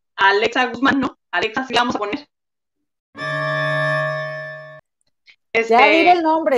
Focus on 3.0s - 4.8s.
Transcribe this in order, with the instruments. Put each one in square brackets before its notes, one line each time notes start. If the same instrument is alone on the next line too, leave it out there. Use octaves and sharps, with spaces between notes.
[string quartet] D3 C#5 D#5 D6 A6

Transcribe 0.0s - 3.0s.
Alexa Guzmán, ¿no? Alexa, sí vamos a poner.